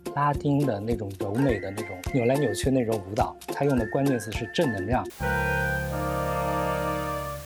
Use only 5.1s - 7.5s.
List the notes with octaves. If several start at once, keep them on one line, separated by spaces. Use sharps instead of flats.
C#2 F3 A#4 B4 G5
A#3 D#4 D5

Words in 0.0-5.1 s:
拉丁的那种柔美的那种扭来扭去那种舞蹈，他用的关键词是正能量。